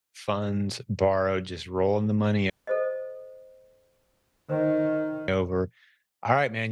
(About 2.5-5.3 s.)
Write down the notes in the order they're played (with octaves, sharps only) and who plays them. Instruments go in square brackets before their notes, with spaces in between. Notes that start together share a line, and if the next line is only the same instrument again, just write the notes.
[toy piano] A4 C5 D#5
[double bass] D#3 [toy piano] C5